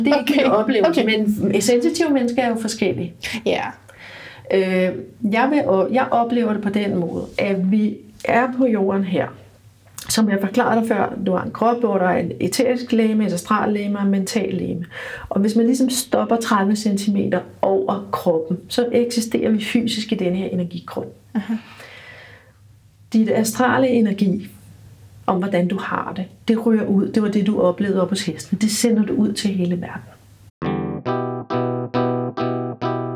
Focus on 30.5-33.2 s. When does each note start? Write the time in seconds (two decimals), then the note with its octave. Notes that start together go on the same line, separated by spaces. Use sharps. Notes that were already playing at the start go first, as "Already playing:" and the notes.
30.62 E2 D3 G3
31.06 B2 B3 E4 G4
31.50 B2 B3 E4 G4
31.94 B2 B3 E4 G4
32.37 B2 B3 E4 G4
32.82 B2 B3 E4 G4